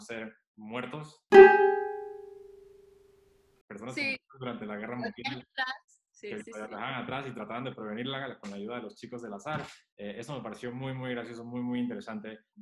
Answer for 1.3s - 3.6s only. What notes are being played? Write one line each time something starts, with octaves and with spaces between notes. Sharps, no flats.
G4 G#4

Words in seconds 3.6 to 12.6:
personas durante la Guerra Mundial. Sí, que sí, atrás y trataban de prevenirla con la ayuda de los chicos del azar. Eh, eso me pareció muy, muy gracioso, muy, muy interesante.